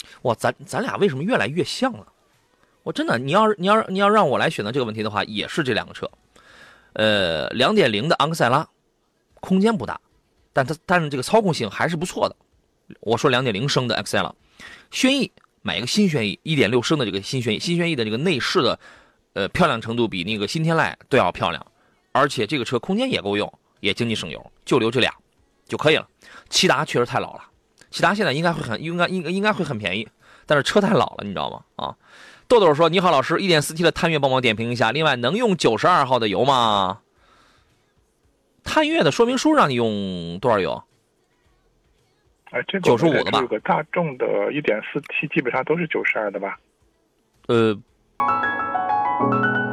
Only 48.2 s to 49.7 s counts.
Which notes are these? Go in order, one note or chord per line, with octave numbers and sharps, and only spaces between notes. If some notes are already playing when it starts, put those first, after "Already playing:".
Already playing: B3 G#5 B5 C#6
E6
G#6
E6
F#5
G#5
B5
B2 G#3 C#4 C#6
E6
F#6
F#6